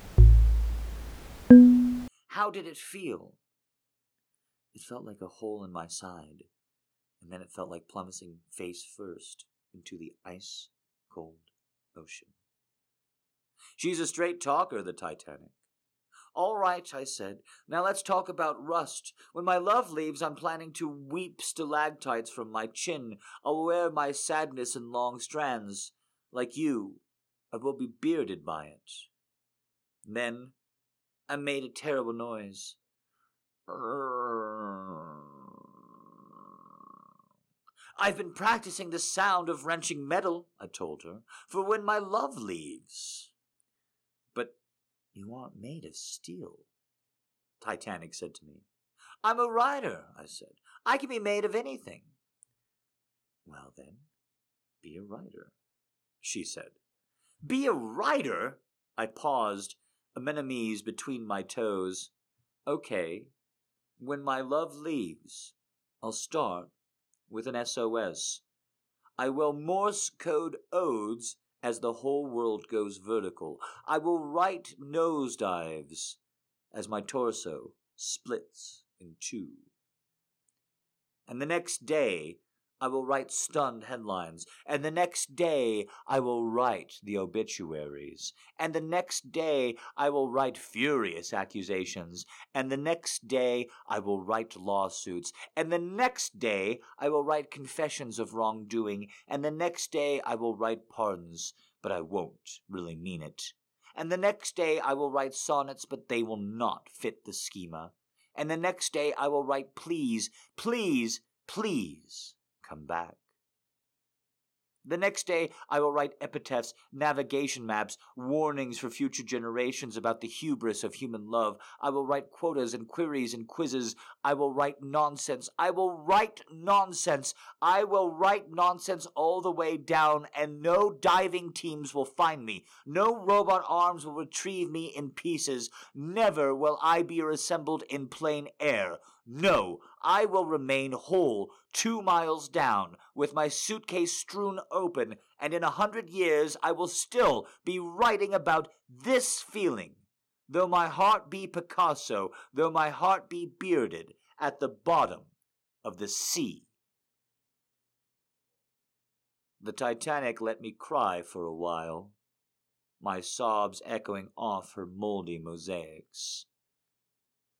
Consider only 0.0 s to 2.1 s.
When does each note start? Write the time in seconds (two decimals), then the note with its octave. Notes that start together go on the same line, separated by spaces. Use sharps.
0.18 A1
1.51 B3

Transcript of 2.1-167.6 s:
how did it feel? It felt like a hole in my side, and then it felt like plummeting face first into the ice cold ocean. She's a straight talker, the Titanic. All right, I said. Now let's talk about rust. When my love leaves, I'm planning to weep stalactites from my chin. I'll wear my sadness in long strands. Like you, I will be bearded by it. Then I made a terrible noise. I've been practicing the sound of wrenching metal, I told her, for when my love leaves. But you aren't made of steel, Titanic said to me. I'm a writer, I said. I can be made of anything. Well, then, be a writer, she said. Be a writer? I paused, anemones between my toes. Okay, when my love leaves, I'll start with an SOS. I will Morse code odes as the whole world goes vertical. I will write nosedives as my torso splits in two. And the next day, I will write stunned headlines, and the next day I will write the obituaries, and the next day I will write furious accusations, and the next day I will write lawsuits, and the next day I will write confessions of wrongdoing, and the next day I will write pardons, but I won't really mean it. And the next day I will write sonnets, but they will not fit the schema. And the next day I will write please, please, please come back. The next day, I will write epitaphs, navigation maps, warnings for future generations about the hubris of human love. I will write quotas and queries and quizzes. I will write nonsense. I will write nonsense. I will write nonsense all the way down, and no diving teams will find me. No robot arms will retrieve me in pieces. Never will I be reassembled in plain air. No, I will remain whole two miles down, with my suitcase strewn open, and in a hundred years I will still be writing about this feeling. Though my heart be Picasso, though my heart be bearded, at the bottom of the sea. The Titanic let me cry for a while, my sobs echoing off her moldy mosaics.